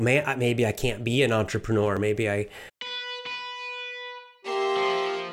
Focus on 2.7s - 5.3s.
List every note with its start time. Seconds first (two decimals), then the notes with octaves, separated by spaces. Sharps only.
2.82 B4
3.27 B4
4.45 A#3 G4 E5 C6
4.77 F3